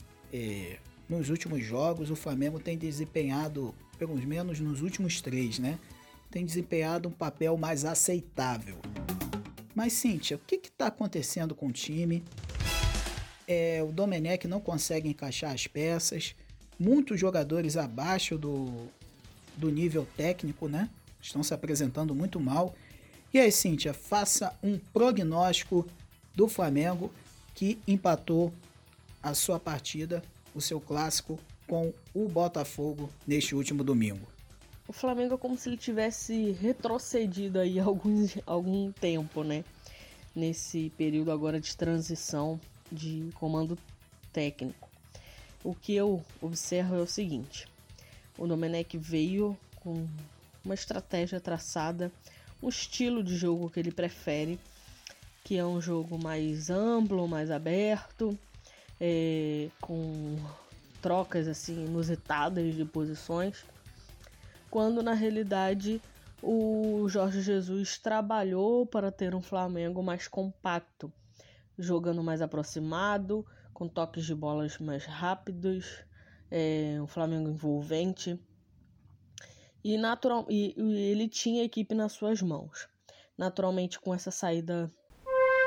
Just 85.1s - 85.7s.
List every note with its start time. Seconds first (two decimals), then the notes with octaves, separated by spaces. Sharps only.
85.26 C5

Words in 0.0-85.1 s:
é, nos últimos jogos o Flamengo tem desempenhado, pelo menos nos últimos três, né? Tem desempenhado um papel mais aceitável. Mas, Cíntia, o que está acontecendo com o time? É, o Domenech não consegue encaixar as peças. Muitos jogadores abaixo do, do nível técnico, né? Estão se apresentando muito mal. E aí, Cíntia, faça um prognóstico do Flamengo que empatou a sua partida, o seu clássico, com o Botafogo neste último domingo. O Flamengo é como se ele tivesse retrocedido aí algum, algum tempo, né? Nesse período agora de transição de comando técnico. O que eu observo é o seguinte: o Domenech veio com uma estratégia traçada, um estilo de jogo que ele prefere, que é um jogo mais amplo, mais aberto, é, com trocas assim inusitadas de posições quando na realidade o Jorge Jesus trabalhou para ter um Flamengo mais compacto, jogando mais aproximado, com toques de bolas mais rápidos, é, um Flamengo envolvente. E, natural, e, e ele tinha a equipe nas suas mãos. Naturalmente, com essa saída